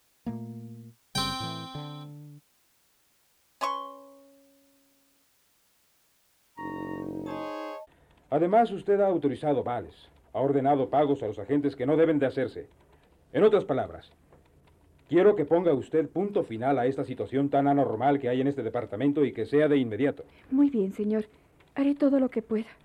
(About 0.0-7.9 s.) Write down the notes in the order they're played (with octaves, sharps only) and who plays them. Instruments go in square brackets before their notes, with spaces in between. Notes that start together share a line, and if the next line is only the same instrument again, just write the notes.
[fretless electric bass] A#2 A3 A#3
[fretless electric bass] F#1 C#3 G3 [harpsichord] C4 G5
[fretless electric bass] A2 E3
D3
[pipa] C#4 B4 C6 C#6
[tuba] F#1 [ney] D#4 [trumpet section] A#5 [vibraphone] C#6
[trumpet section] G#4 C5 C#5 [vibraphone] D#5 A5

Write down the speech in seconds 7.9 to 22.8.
Además, usted ha autorizado vales, ha ordenado pagos a los agentes que no deben de hacerse. En otras palabras, quiero que ponga usted punto final a esta situación tan anormal que hay en este departamento y que sea de inmediato. Muy bien, señor. Haré todo lo que pueda.